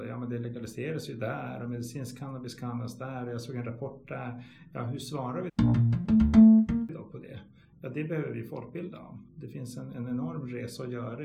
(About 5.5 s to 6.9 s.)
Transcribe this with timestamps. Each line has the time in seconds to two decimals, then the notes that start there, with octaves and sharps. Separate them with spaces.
5.59 A#1
5.74 A#2
5.92 F3
6.08 A3
6.20 D2
6.34 A3
6.69 A#3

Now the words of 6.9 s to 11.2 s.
då på det? Ja, det behöver vi folkbilda om. Det finns en, en enorm resa att göra